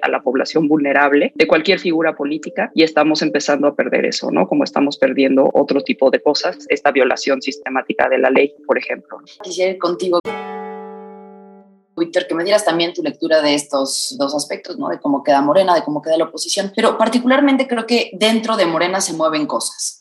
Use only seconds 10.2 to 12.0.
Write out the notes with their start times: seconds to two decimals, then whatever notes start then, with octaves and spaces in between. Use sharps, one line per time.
10.25 G3 A4 F#5 G#5